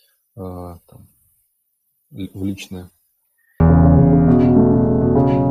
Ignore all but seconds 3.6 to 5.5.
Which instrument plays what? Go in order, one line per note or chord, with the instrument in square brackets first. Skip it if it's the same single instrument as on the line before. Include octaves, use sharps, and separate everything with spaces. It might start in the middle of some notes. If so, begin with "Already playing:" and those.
Already playing: [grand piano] E1 E2
C#3
C#3
E1
C#3
B2
B2
A3
B2
B2
B2
C#3
F#3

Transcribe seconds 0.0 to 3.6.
там, в личное.